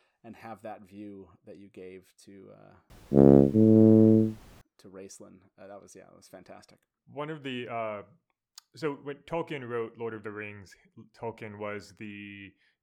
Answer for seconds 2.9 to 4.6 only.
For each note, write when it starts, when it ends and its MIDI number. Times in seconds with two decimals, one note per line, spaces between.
3.13 3.45 37
3.54 4.27 45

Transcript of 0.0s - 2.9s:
and have that view that you gave to uh,